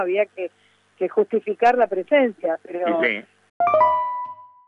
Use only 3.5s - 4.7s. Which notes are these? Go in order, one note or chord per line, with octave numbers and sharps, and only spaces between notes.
F5
D6
D#5
B5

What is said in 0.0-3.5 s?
Había que, que justificar la presencia, pero... Sí,